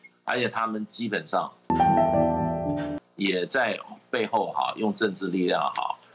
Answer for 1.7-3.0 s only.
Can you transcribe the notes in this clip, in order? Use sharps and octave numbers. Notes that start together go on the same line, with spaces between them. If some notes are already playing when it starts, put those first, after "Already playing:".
Already playing: E2 F#3 C4 A5
G5
E2
E5
E2 D5
E2
D3